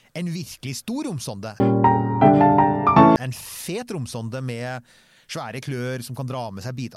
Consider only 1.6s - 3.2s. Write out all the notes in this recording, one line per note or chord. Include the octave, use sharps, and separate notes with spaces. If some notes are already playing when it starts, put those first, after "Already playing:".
Already playing: A#2 G3 C#4
G5 A#5
D3 G3 D4 E5 G5
F5 A5
G5 A#5
D6
E3 A3 C#4 A5 C#6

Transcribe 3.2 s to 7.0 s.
En fet romsonde med svære klør som kan dra med seg bit.